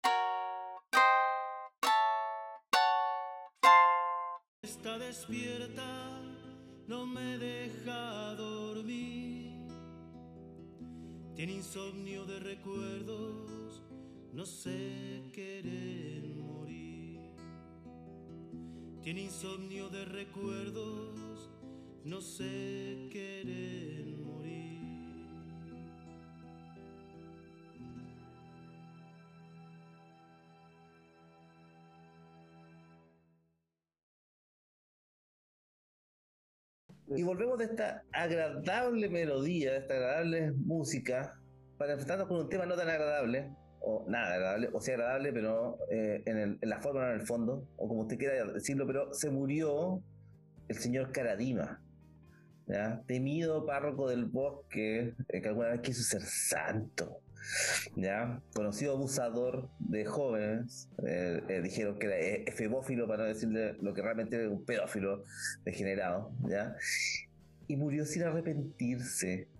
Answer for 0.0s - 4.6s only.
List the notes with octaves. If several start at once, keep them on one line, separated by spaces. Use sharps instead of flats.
F#4 A#4 C#5
C5 D#5 G5
C#5 E5 A5
C#5 F#5 A5
C5 F5 A5 C6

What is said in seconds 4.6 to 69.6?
está despierta, no me deja dormir. Tiene insomnio de recuerdos, no sé querer morir. Tiene insomnio de recuerdos, no sé querer morir. Y volvemos de esta agradable melodía, de esta agradable música, para enfrentarnos con un tema no tan agradable, o nada agradable, o sea agradable, pero eh, en, el- en la forma, no en el fondo, o como usted quiera decirlo, pero se murió el señor Caradima, ¿ya? temido párroco del bosque, eh, que alguna vez quiso ser santo, ¿ya? conocido abusador de jóvenes, eh, eh, dijeron que era eh, efebófilo, para no decirle lo que realmente era un pedófilo degenerado, ¿ya? y murió sin arrepentirse,